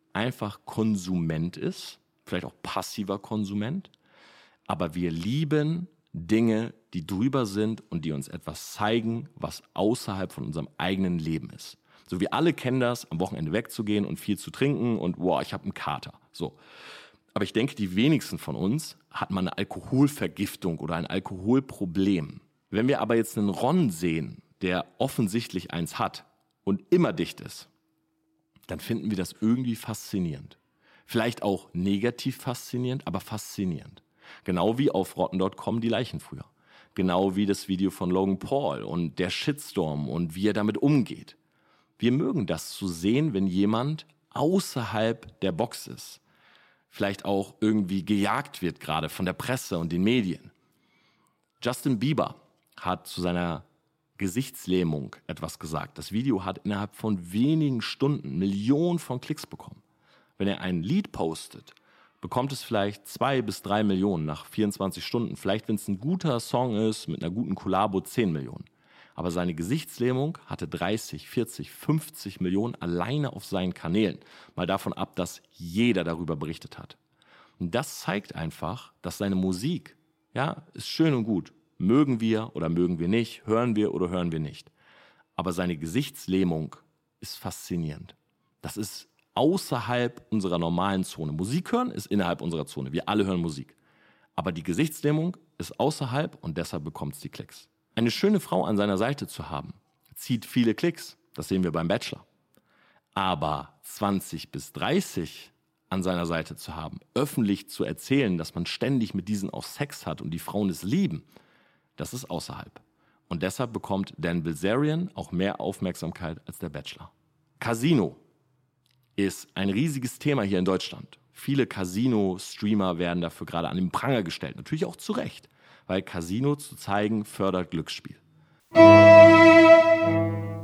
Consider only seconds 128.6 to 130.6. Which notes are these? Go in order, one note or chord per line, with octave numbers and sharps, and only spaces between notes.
G#2 E3 E4 E5
G#2 E3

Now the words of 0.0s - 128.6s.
einfach Konsument ist, vielleicht auch passiver Konsument, aber wir lieben Dinge, die drüber sind und die uns etwas zeigen, was außerhalb von unserem eigenen Leben ist. So wie alle kennen das, am Wochenende wegzugehen und viel zu trinken und wow, ich habe einen Kater. So. Aber ich denke, die wenigsten von uns hat mal eine Alkoholvergiftung oder ein Alkoholproblem. Wenn wir aber jetzt einen Ron sehen, der offensichtlich eins hat und immer dicht ist, dann finden wir das irgendwie faszinierend. Vielleicht auch negativ faszinierend, aber faszinierend. Genau wie auf rotten.com die Leichen früher. Genau wie das Video von Logan Paul und der Shitstorm und wie er damit umgeht. Wir mögen das zu sehen, wenn jemand außerhalb der Box ist. Vielleicht auch irgendwie gejagt wird gerade von der Presse und den Medien. Justin Bieber hat zu seiner Gesichtslähmung etwas gesagt. Das Video hat innerhalb von wenigen Stunden Millionen von Klicks bekommen. Wenn er ein Lied postet, bekommt es vielleicht zwei bis drei Millionen nach 24 Stunden. Vielleicht, wenn es ein guter Song ist, mit einer guten Kollabo, 10 Millionen. Aber seine Gesichtslähmung hatte 30, 40, 50 Millionen alleine auf seinen Kanälen. Mal davon ab, dass jeder darüber berichtet hat. Und das zeigt einfach, dass seine Musik, ja, ist schön und gut. Mögen wir oder mögen wir nicht, hören wir oder hören wir nicht. Aber seine Gesichtslähmung ist faszinierend. Das ist außerhalb unserer normalen Zone. Musik hören ist innerhalb unserer Zone. Wir alle hören Musik. Aber die Gesichtslähmung ist außerhalb und deshalb bekommt es die Klicks. Eine schöne Frau an seiner Seite zu haben, zieht viele Klicks. Das sehen wir beim Bachelor. Aber 20 bis 30 an seiner Seite zu haben, öffentlich zu erzählen, dass man ständig mit diesen auch Sex hat und die Frauen es lieben, das ist außerhalb. Und deshalb bekommt Dan Bilzerian auch mehr Aufmerksamkeit als der Bachelor. Casino ist ein riesiges Thema hier in Deutschland. Viele Casino-Streamer werden dafür gerade an den Pranger gestellt. Natürlich auch zu Recht weil Casino zu zeigen fördert Glücksspiel.